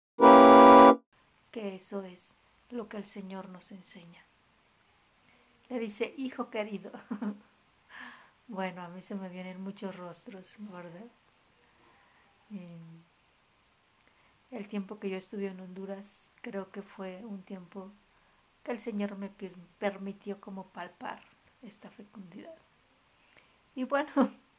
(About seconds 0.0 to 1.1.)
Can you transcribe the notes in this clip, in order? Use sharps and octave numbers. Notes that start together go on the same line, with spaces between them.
A#3 C#4 E4 G4 A#4 B4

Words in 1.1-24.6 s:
Que eso es lo que el Señor nos enseña. Le dice, hijo querido. bueno, a mí se me vienen muchos rostros, ¿verdad? el tiempo que yo estuve en Honduras creo que fue un tiempo que el Señor me permitió como palpar esta fecundidad. Y bueno,